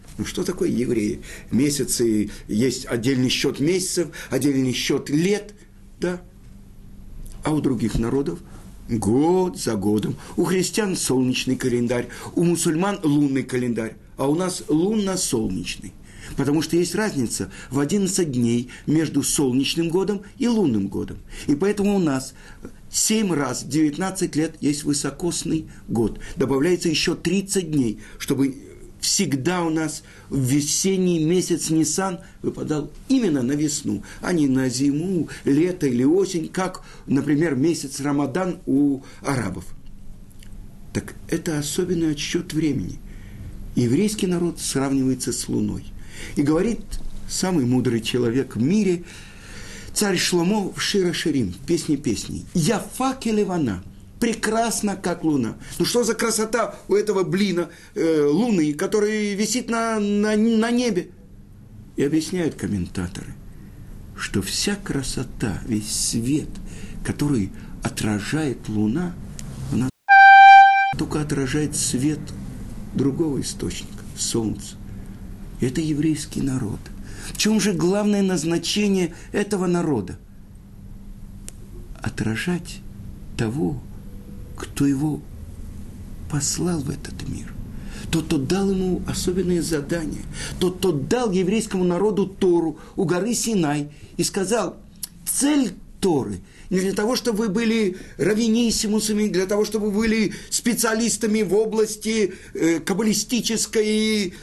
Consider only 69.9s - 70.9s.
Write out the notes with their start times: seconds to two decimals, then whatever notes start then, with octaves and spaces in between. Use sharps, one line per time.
70.11 G5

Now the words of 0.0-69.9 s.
Ну что такое евреи? Месяцы, есть отдельный счет месяцев, отдельный счет лет, да? А у других народов– год за годом. У христиан солнечный календарь, у мусульман лунный календарь, а у нас лунно-солнечный. Потому что есть разница в 11 дней между солнечным годом и лунным годом. И поэтому у нас 7 раз 19 лет есть высокосный год. Добавляется еще 30 дней, чтобы всегда у нас в весенний месяц Нисан выпадал именно на весну, а не на зиму, лето или осень, как, например, месяц Рамадан у арабов. Так это особенный отсчет времени. Еврейский народ сравнивается с Луной. И говорит самый мудрый человек в мире, Царь Шломо в Шира Ширим, песни песней. Я факелевана, прекрасно, как луна. Ну что за красота у этого блина э, луны, который висит на, на, на небе? И объясняют комментаторы, что вся красота, весь свет, который отражает луна, она